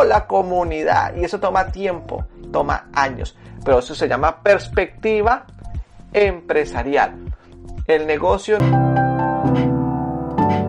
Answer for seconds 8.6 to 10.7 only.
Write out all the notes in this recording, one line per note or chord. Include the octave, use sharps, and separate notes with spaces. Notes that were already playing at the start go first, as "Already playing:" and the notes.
Already playing: C2 C3 E3 C5
G5
G5
A5
D2 C3 E3 B3
G2 D3 F#3 A3 A5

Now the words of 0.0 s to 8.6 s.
la comunidad y eso toma tiempo, toma años. Pero eso se llama perspectiva empresarial. El negocio